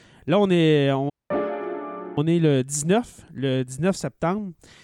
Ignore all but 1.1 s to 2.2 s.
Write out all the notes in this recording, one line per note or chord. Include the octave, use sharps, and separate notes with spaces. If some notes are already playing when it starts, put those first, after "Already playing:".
F#3 A3 D4 F4 G#4 D5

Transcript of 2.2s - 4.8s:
le 19, le 19 septembre.